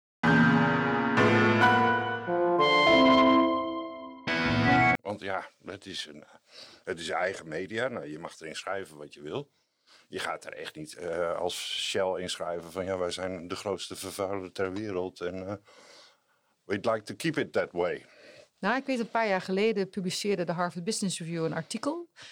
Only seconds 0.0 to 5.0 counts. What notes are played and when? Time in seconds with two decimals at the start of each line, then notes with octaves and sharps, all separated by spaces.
0.23 E2 A#2 C#3 G6
1.17 A2 F3 G#3 A3 B3
1.60 A#3 F#5 B5 F#6
2.28 F3
2.59 D3 C6
2.87 C4 E4 E5
4.28 B3 E4
4.46 A2 D#3 A#3
4.66 B2 F3 C#4 F#5 B6
4.80 C#7